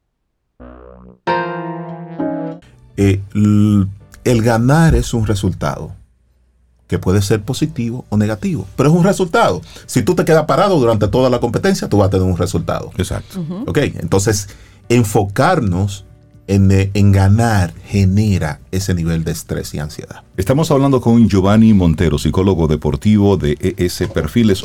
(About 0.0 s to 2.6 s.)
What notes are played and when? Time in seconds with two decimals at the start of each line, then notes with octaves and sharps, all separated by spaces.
0.60 B1
1.27 E3 F3 A#4 C5 A#5
2.19 C#4 D#4